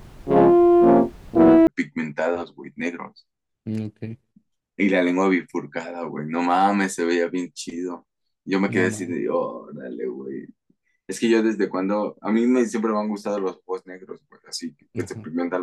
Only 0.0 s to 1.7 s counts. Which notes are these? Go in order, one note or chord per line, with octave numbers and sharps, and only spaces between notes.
C#3 F3 G#3 C4 F4
C3 F3 A#3 C#4
A#2 F#3 B3 E4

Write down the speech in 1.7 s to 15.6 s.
pigmentados, güey, negros. Mm, Ok. Y la lengua bifurcada, güey. No mames, se veía bien chido. Yo me quedé No así de, órale, güey. Es que yo desde cuando, a mí me, siempre me han gustado los ojos negros, güey, así que, se pigmentan